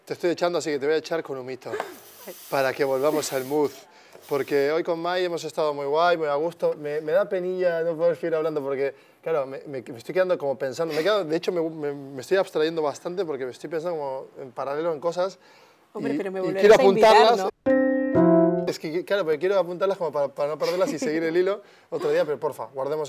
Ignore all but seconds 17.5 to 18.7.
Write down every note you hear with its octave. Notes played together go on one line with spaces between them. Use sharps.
C4 D4 A#6
F3 E4 F#4 C5 E5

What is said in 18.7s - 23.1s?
es que claro, pero quiero apuntarlas como para, para no perderlas y seguir el hilo otro día, pero porfa, guardemos